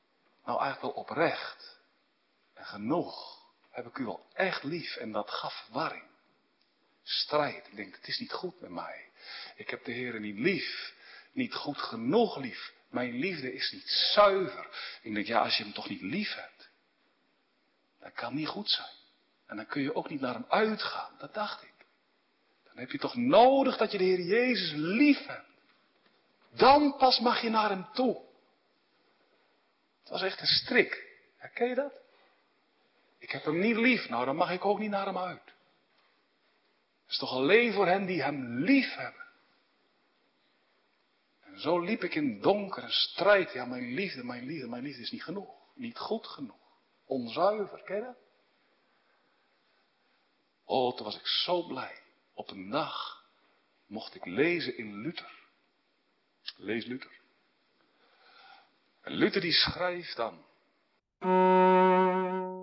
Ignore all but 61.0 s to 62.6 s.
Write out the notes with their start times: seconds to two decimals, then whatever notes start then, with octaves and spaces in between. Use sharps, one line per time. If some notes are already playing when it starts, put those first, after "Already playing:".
61.25 F#3